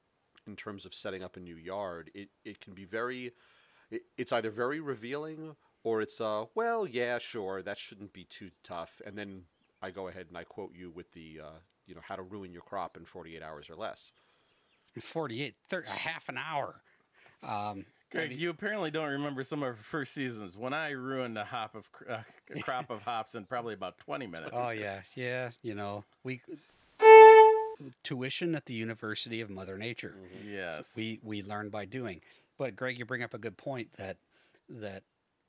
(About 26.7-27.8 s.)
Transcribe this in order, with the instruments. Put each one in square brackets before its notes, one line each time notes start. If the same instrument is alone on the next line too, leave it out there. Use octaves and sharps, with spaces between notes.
[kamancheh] A4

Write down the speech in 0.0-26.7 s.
in terms of setting up a new yard, it, it can be very, it, it's either very revealing or it's, uh, well, yeah, sure, that shouldn't be too tough. And then I go ahead and I quote you with the, uh, you know, how to ruin your crop in 48 hours or less. 48 30, a half an hour Greg, you apparently don't remember some of our first seasons when I ruined a hop of uh, a crop of hops in probably about twenty minutes. Oh yeah, yeah. You know, we